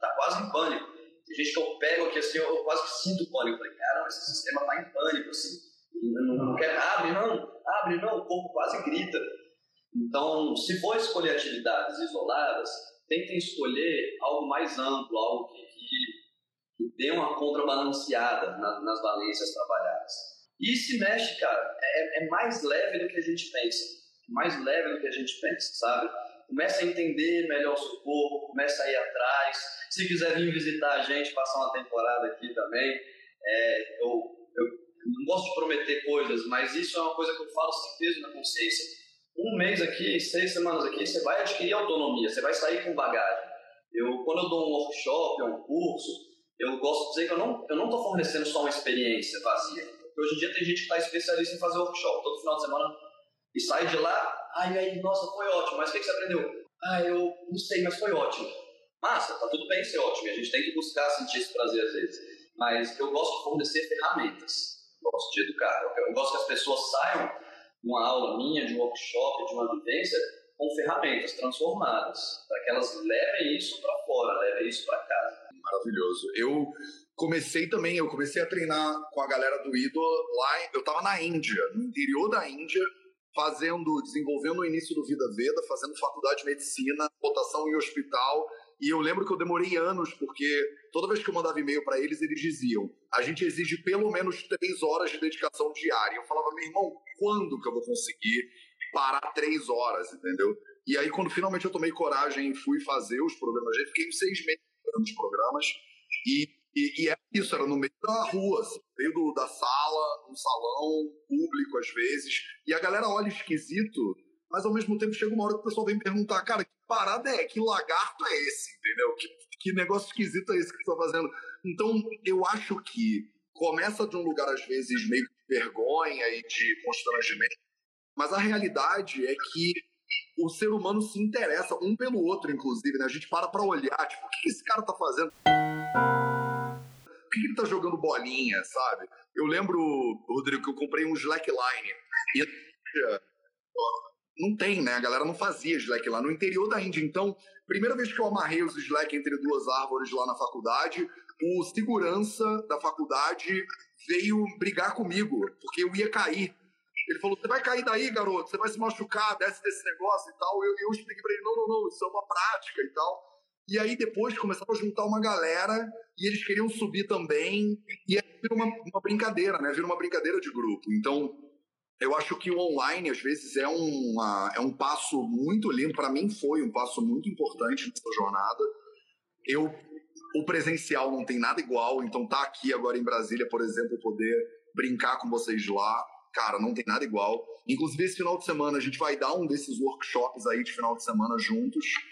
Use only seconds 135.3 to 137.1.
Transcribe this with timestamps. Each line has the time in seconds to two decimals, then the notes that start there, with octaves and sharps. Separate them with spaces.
135.46 D#3 F#5 B6 G7
135.94 C3 A#3 B5 F6 F#6